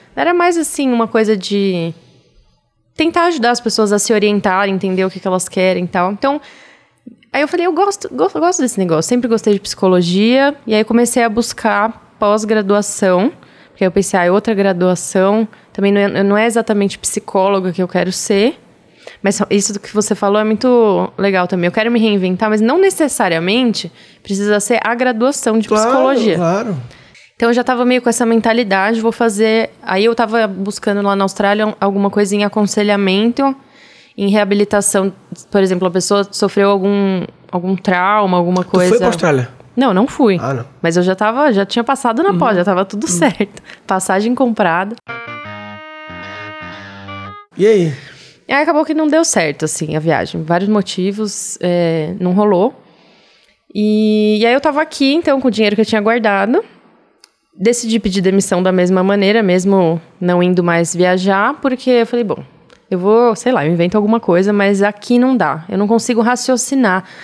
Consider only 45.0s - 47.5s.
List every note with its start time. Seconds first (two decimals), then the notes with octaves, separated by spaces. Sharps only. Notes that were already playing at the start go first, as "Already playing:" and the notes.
45.09 C3 A#3
45.27 A#2 D4
45.45 G#2 D#4
46.09 F2
46.22 G2
46.35 G#2
46.62 F2
46.72 G2
47.08 D4
47.25 G#4